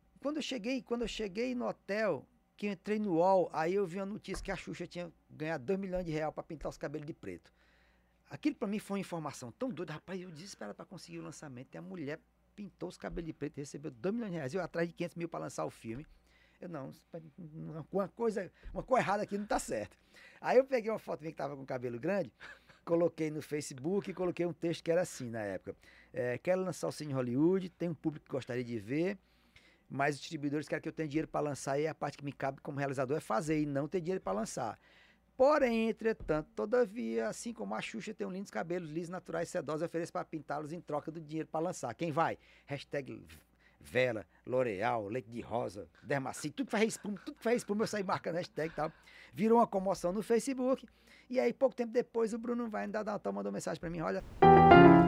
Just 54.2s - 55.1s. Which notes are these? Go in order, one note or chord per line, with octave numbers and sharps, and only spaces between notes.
E2 G4 G5
G4 G5
C#3 F3 F4 F5
E4 E5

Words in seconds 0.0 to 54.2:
quando eu cheguei, quando eu cheguei no hotel, que eu entrei no UOL, aí eu vi uma notícia que a Xuxa tinha ganhado 2 milhões de reais para pintar os cabelos de preto. Aquilo para mim foi uma informação tão doida, rapaz, eu desesperado para conseguir o lançamento. E a mulher pintou os cabelos de preto e recebeu 2 milhões de reais. Eu atrás de 500 mil para lançar o filme. Eu não, uma- coisa, uma coisa errada aqui não tá certo. Aí eu peguei uma foto minha que tava com cabelo grande, coloquei no Facebook e coloquei um texto que era assim na época. É, quero lançar o Cine Hollywood, tem um público que gostaria de ver, mas os distribuidores querem que eu tenha dinheiro para lançar e a parte que me cabe como realizador é fazer e não ter dinheiro para lançar. Porém, entretanto, todavia, assim como a Xuxa tem um lindos cabelos lisos, naturais, sedosos, ofereço para pintá-los em troca do dinheiro para lançar. Quem vai? Hashtag Vela, L'Oreal, Leite de Rosa, Dermacin, tudo que faz espuma, tudo que faz espuma, eu saí marcando hashtag e tal. Virou uma comoção no Facebook. E aí, pouco tempo depois, o Bruno vai da Natal mandou mensagem para mim: Olha